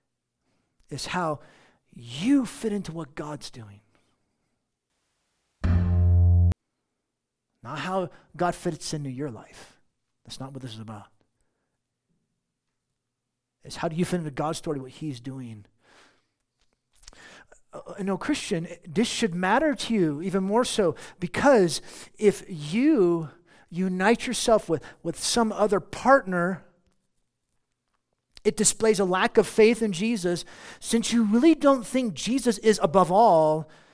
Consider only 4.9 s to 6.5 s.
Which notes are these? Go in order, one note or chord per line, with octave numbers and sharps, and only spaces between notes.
F2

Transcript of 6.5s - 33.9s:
not how God fits into your life. That's not what this is about. It's how do you fit into God's story, what He's doing. Uh, no, Christian, this should matter to you even more so because if you unite yourself with, with some other partner, it displays a lack of faith in Jesus since you really don't think Jesus is above all